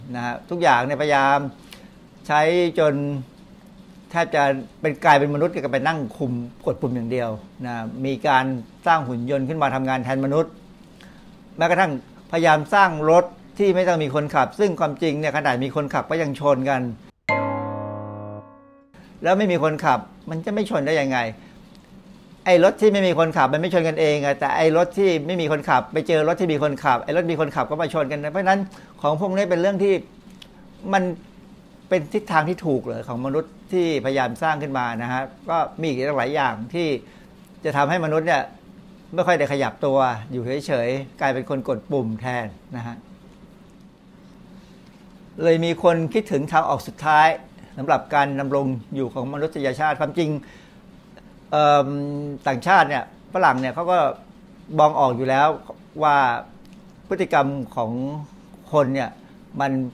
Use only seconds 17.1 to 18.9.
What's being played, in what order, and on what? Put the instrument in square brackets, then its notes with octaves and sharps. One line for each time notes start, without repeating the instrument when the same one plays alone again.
[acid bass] G#2 [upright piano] B3 C#4 [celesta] D#5 A5 C6 [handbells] C7